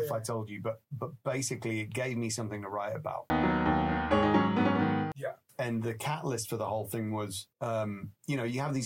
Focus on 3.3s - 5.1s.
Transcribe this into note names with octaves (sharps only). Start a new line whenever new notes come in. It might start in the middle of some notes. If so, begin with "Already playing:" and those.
Already playing: D#2 B3 D#4
F#3
D#2
D#3
G#2 G#4 C#5
D#4 G#4
F#3 C#4
G#2 B3
C#4
D#3 B3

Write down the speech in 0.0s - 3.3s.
if I told you. But but basically, it gave me something to write about.